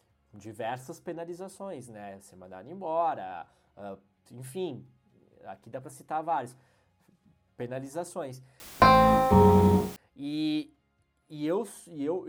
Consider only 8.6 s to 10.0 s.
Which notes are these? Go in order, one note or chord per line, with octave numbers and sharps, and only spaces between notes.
A1 C4
C2 F#2 G3 G#4 A#5